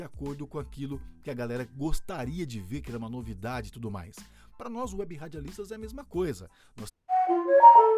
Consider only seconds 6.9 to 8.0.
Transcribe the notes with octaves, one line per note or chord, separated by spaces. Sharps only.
F#5
F4
C#5
A#5
A4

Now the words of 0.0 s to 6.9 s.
acordo com aquilo que a galera gostaria de ver, que era uma novidade e tudo mais. Para nós, web radialistas, é a mesma coisa. Nós